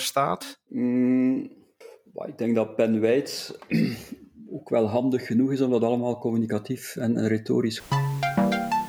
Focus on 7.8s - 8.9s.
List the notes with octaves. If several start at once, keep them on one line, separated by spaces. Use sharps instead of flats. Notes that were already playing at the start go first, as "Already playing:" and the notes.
C#3 A5 B5
F5 G5
E3 G3 A#3
F5 G5
A5